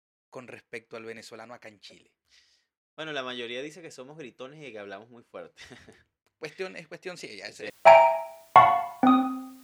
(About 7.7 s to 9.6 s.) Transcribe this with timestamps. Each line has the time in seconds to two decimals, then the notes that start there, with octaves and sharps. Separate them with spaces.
7.85 E5 G5 G#5 A#5 D7
8.56 F5 F#5 A5 B5 C#6
9.03 C4 D#6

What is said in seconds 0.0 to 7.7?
con respecto al venezolano acá en Chile? Bueno, la mayoría dice que somos gritones y que hablamos muy fuerte. Cuestión, es cuestión, sí, ya, eso, Sí.